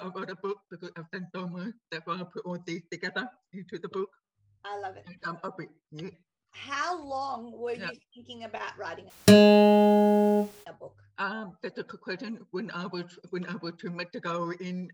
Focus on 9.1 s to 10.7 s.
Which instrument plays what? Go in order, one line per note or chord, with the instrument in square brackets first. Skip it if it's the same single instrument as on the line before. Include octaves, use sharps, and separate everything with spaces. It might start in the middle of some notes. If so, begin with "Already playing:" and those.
[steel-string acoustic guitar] G#3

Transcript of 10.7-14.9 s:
a book? Um, that's a good question. When I was when I was to Mexico in